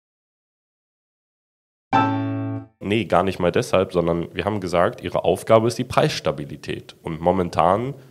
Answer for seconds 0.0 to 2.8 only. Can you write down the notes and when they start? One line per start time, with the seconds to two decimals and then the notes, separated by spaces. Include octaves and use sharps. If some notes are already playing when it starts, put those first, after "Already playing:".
1.93 A2 C#4 G5 A5 E6